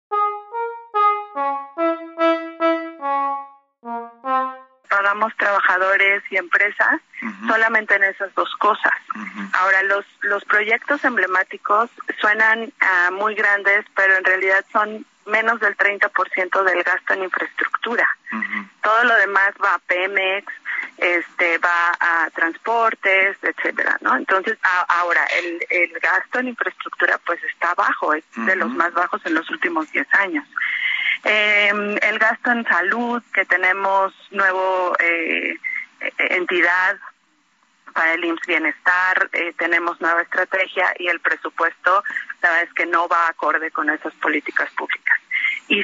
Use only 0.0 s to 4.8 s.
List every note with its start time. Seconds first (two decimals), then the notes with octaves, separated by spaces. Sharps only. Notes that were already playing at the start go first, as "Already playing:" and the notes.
0.12 G#4
0.53 A#4
0.95 G#4
1.36 C#4
1.78 E4
2.19 E4
2.61 E4
3.02 C#4
3.84 A#3
4.26 C4